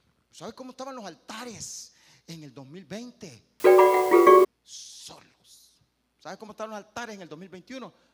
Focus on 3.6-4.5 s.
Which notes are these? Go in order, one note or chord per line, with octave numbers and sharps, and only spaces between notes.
F#4 A4 B4 D5 G5
D5 F#5 B5 D6
F#5
F4 G4 A4 B4
F#4 G#4 D5 C#6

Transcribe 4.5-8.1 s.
Solos. ¿Sabes cómo estaban los altares en el 2021?